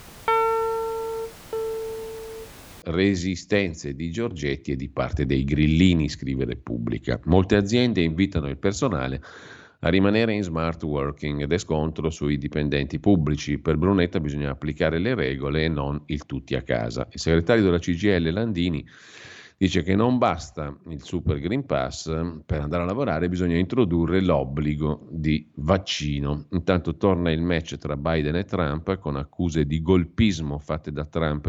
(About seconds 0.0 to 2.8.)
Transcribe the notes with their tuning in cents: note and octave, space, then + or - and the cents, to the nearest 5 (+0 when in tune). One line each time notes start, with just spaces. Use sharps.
A4 +40
A4 +20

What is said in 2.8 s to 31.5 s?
Resistenze di Giorgetti e di parte dei grillini, scrive Repubblica. Molte aziende invitano il personale a rimanere in smart working ed è scontro sui dipendenti pubblici. Per Brunetta bisogna applicare le regole e non il tutti a casa. Il segretario della CGL Landini dice che non basta il Super Green Pass per andare a lavorare, bisogna introdurre l'obbligo di vaccino. Intanto torna il match tra Biden e Trump con accuse di golpismo fatte da Trump